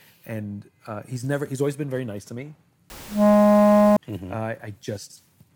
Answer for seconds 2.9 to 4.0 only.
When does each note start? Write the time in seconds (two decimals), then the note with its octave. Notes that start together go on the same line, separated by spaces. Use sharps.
3.11 G#3